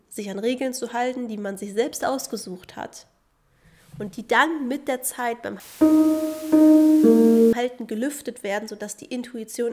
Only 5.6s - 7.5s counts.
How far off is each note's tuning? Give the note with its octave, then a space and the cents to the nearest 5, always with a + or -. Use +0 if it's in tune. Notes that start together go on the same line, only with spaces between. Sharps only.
D#4 +5
D#4 -10
A#3 -30